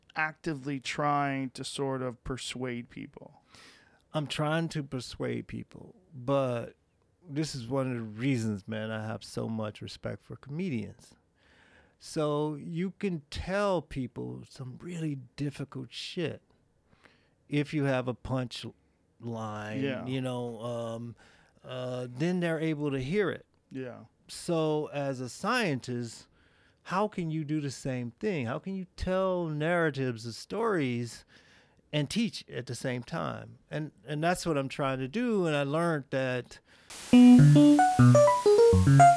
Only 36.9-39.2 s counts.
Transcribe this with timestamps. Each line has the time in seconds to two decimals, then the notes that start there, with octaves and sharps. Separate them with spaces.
37.13 B3
37.39 D3
37.56 D4
37.79 F#5
37.99 B2
38.15 D5
38.27 B5
38.46 G#4
38.58 A#4
38.73 F#2
38.87 C#3
39.00 F5